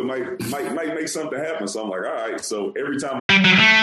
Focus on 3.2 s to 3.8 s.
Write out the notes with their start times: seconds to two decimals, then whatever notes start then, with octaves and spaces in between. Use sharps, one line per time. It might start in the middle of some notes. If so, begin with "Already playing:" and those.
3.30 G3
3.45 F#3
3.60 A3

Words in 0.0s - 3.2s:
It might might might make something happen." So I'm like, "All right." So every time